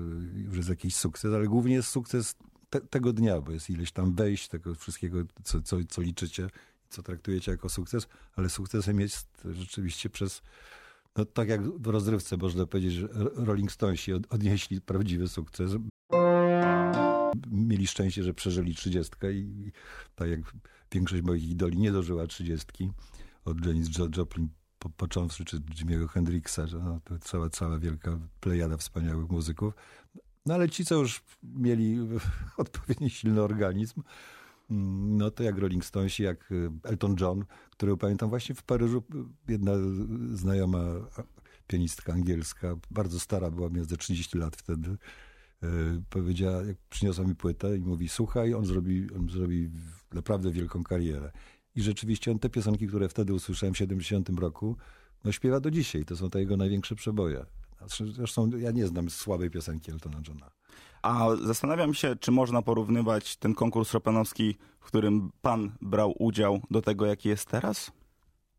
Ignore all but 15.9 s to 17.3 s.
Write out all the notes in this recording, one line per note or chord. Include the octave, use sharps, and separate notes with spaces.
F3 C5
F#2
D4 F4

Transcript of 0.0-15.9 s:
już jest jakiś sukces, ale głównie jest sukces te, tego dnia, bo jest ileś tam wejść tego wszystkiego, co, co, co liczycie, co traktujecie jako sukces, ale sukcesem jest rzeczywiście przez no, tak jak w rozrywce można powiedzieć, że Rolling Stonesi odnieśli prawdziwy sukces.